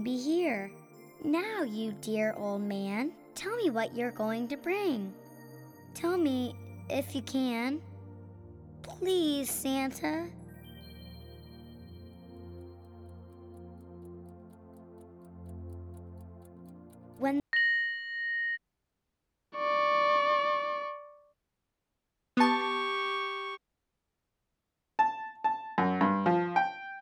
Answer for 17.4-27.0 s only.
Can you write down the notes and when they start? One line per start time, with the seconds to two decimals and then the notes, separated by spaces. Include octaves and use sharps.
17.53 A#6 F#7
19.56 D5 C#6
22.37 B3 G4 A5 C#6
24.99 A5
25.44 A5
25.78 F#2
26.01 G2
26.26 F3
26.56 G5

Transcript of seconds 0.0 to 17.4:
be here. Now, you dear old man, tell me what you're going to bring. Tell me if you can. Please, Santa. When